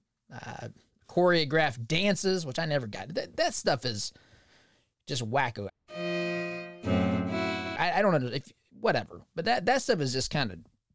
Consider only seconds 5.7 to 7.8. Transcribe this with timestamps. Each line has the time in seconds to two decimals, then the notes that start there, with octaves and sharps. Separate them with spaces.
5.93 F3 D#5
6.84 F#2 A2 C4
7.29 E4 F#4